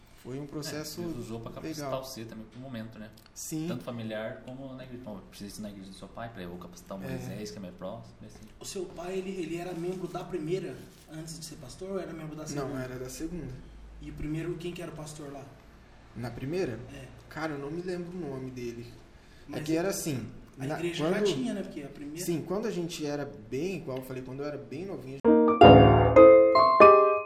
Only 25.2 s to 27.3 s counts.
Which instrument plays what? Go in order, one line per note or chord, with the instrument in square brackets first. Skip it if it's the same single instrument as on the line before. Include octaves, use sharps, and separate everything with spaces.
[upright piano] A#3 D#4
[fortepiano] D6
[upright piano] A1 D2 F#4 [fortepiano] G#4 D5 [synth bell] F5
[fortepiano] E4 A4 [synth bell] C5 [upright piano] D#6
[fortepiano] E5 C#6 [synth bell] C6
[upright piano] G4 D#7 [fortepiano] G#4 [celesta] D#5 D6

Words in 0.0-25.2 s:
Foi um processo. É, Deus usou para capacitar legal. você também pro momento, né? Sim. Tanto familiar como na igreja. Bom, precisa ir na igreja do seu pai, para eu capacitar o É. Moisés, que é mais próximo. Assim. O seu pai, ele, ele era membro da primeira antes de ser pastor ou era membro da segunda? Não, era da segunda. E o primeiro, quem que era o pastor lá? Na primeira? É. Cara, eu não me lembro o nome dele. Mas é que era assim. A na- igreja quando- já tinha, né? Porque a primeira. Sim, quando a gente era bem, igual eu falei, quando eu era bem novinho, a